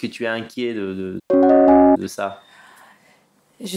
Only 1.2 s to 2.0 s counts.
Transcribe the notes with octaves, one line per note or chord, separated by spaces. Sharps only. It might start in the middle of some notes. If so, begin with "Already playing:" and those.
C#4 F#4 C#5
F#5
D#5
C#4 F#4 D#5 G#5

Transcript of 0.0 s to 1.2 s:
tu es inquiet de,